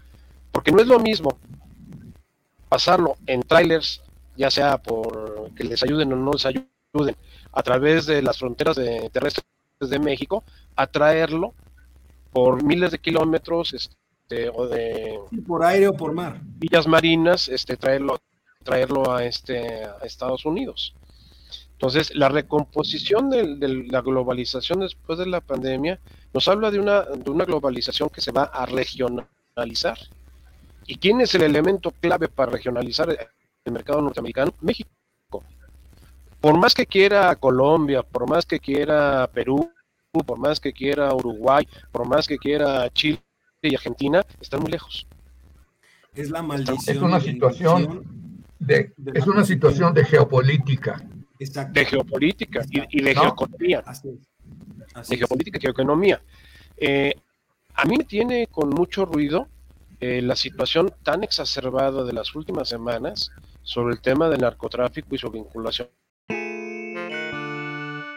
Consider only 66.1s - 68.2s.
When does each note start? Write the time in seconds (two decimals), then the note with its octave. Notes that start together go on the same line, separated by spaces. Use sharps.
66.30 A3 F4 G#4 B5 C#7 D#7 E7
66.95 F3
67.10 D#3 F#6 C#7 F#7
67.32 D3 D4